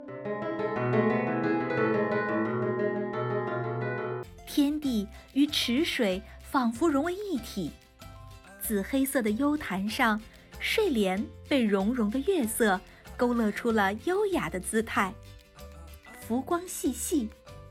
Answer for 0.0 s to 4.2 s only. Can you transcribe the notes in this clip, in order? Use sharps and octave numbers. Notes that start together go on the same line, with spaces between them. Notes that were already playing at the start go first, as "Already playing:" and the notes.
Already playing: C4 D4
C3
G#3
G#3 E4
G#3 A4
B2 B3
G#3 A3
C3 B3
E3
E3 G#4
C3
B4
A2 A4
G#3
G#3 B4
A2
B2
G#3
G#3
G#3
B2 A4
G#3 G#4
B2 F4
B2 A4
G#3 B4
B2 A4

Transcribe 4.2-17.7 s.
天地与池水仿佛融为一体。紫黑色的幽潭上。睡莲被融融的月色勾勒出了优雅的姿态，浮光细细，